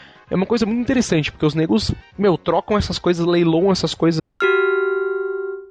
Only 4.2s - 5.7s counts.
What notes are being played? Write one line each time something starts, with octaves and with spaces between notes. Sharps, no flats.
F#4 G4 F6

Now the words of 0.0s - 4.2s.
é uma coisa muito interessante, porque os negros, meu, trocam essas coisas, leiloam essas coisas